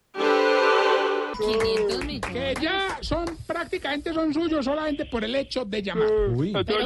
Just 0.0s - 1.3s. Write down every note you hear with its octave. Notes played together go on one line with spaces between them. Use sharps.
D4 G4 A4 B4 C5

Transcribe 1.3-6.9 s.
500 millones. Que ya son prácticamente son suyos solamente por el hecho de llamar. Entonces